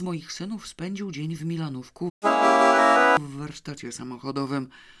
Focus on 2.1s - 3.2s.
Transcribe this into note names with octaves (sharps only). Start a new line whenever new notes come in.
G#3 A#3 C#4 E4 G#4
G4
G4
B4
A#3 A#4
B3 B4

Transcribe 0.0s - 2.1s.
z moich synów spędził dzień w Milanówku